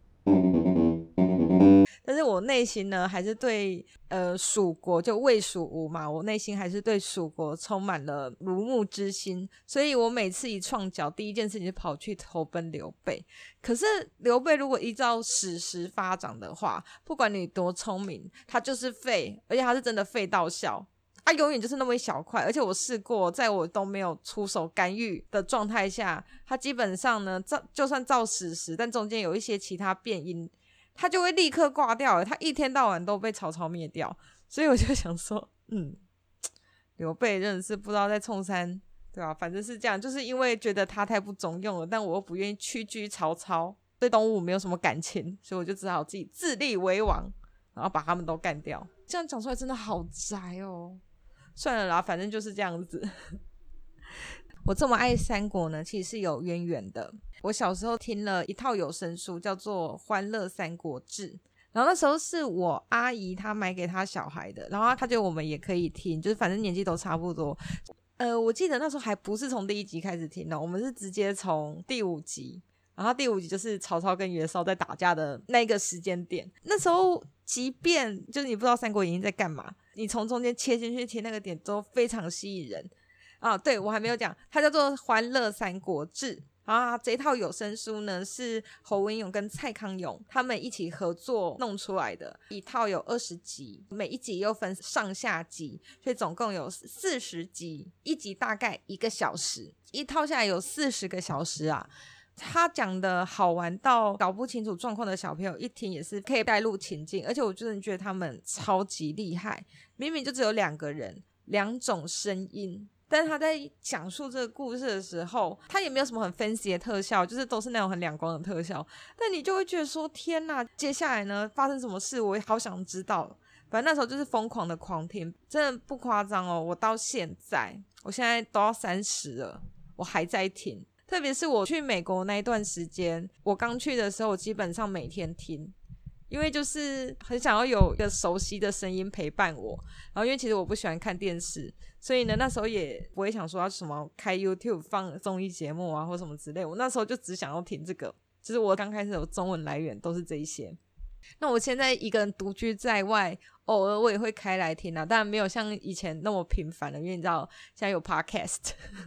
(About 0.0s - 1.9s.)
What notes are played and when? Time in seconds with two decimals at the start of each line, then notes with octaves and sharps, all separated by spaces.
0.27 G2
0.32 F#2
0.43 F#2
0.53 E2
0.64 F#2
0.75 E2
1.17 F#2
1.28 F#2
1.38 E2
1.50 F#2
1.60 G2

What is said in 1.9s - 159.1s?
但是我内心呢，还是对呃蜀国就魏蜀吴嘛，我内心还是对蜀国充满了孺慕之心。所以我每次一创角，第一件事情就跑去投奔刘备。可是刘备如果依照史实发展的话，不管你多聪明，他就是废，而且他是真的废到笑。他永远就是那么一小块，而且我试过，在我都没有出手干预的状态下，他基本上呢，照就算照史实，但中间有一些其他变因，他就会立刻挂掉。他一天到晚都被曹操灭掉，所以我就想说，嗯，刘备真的是不知道在冲三，对吧？反正是这样，就是因为觉得他太不中用了，但我又不愿意屈居曹操，对东吴没有什么感情，所以我就只好自己自立为王，然后把他们都干掉。这样讲出来真的好宅哦。算了啦，反正就是这样子。我这么爱三国呢，其实是有渊源的。我小时候听了一套有声书，叫做《欢乐三国志》，然后那时候是我阿姨她买给她小孩的，然后她觉得我们也可以听，就是反正年纪都差不多。呃，我记得那时候还不是从第一集开始听的，我们是直接从第五集，然后第五集就是曹操跟袁绍在打架的那个时间点。那时候，即便就是你不知道《三国演义》在干嘛。你从中间切进去切那个点都非常吸引人啊！对，我还没有讲，它叫做《欢乐三国志》啊。这套有声书呢是侯文勇跟蔡康永他们一起合作弄出来的，一套有二十集，每一集又分上下集，所以总共有四十集，一集大概一个小时，一套下来有四十个小时啊。他讲的好玩到搞不清楚状况的小朋友一听也是可以带入情境，而且我真的觉得他们超级厉害。明明就只有两个人，两种声音，但他在讲述这个故事的时候，他也没有什么很分析的特效，就是都是那种很两光的特效。但你就会觉得说：天哪，接下来呢发生什么事？我也好想知道。反正那时候就是疯狂的狂听，真的不夸张哦。我到现在，我现在都要三十了，我还在听。特别是我去美国那一段时间，我刚去的时候，我基本上每天听，因为就是很想要有一个熟悉的声音陪伴我。然后因为其实我不喜欢看电视，所以呢那时候也不会想说要什么开 YouTube 放综艺节目啊或什么之类。我那时候就只想要听这个，就是我刚开始有中文来源都是这一些。那我现在一个人独居在外，偶尔我也会开来听啊，但没有像以前那么频繁了，因为你知道现在有 Podcast。